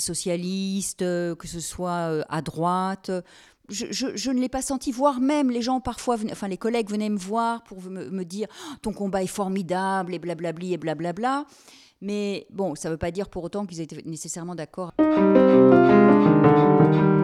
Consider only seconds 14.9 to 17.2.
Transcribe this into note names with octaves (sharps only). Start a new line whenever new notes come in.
D#4
G3
C4
C3
F4
G#3
D4
D#3
D3
G3
D#3
G3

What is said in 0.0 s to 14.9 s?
socialiste, euh, que ce soit euh, à droite. Je, ne l'ai pas senti, voire même les gens parfois, enfin les collègues venaient me voir pour me, dire oh, ton combat est formidable et blablabli et blablabla. Mais bon, ça ne veut pas dire pour autant qu'ils étaient nécessairement d'accord